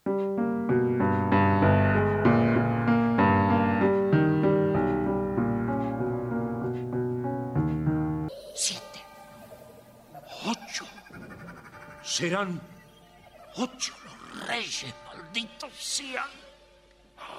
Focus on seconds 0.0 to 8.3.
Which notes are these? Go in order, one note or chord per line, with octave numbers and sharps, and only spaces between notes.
G3
A#3
B2
G2
G2
G1
G#3
A#2
A#2
A#3
G2
A#3
G3
D#3
G3
B1
G3
A#2
C#4
B2
A#3
B2
B2
C#4
D#2
D#3